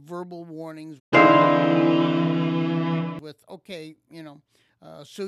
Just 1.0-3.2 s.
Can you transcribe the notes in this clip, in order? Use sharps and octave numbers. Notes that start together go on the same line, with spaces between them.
D3 E3 C4 D#4 E4 G#4 F5